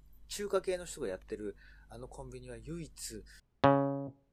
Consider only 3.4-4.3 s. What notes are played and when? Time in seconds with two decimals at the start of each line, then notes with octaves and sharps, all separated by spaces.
3.64 C#3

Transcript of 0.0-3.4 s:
中華系の人がやってるあのコンビニは唯一